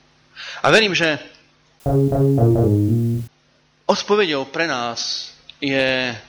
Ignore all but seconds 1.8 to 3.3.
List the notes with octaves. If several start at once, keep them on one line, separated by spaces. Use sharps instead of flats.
C#3
C#3
A#2
A#2
G#2
A#2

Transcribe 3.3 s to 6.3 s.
odpovedou pre nás je